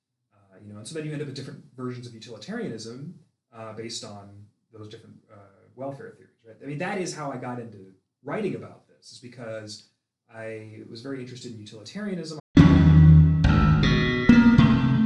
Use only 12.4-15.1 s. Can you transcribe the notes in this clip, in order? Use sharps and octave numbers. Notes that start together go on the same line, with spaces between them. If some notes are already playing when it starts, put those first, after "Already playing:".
E2 D#3 F#3 C#4
G#1 D2
B2
A#3 B3
C3 A3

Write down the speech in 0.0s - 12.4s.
uh, you know and so then you end up with different versions of utilitarianism uh, based on those different uh, welfare theories right I mean that is how I got into writing about this is because I was very interested in utilitarianism.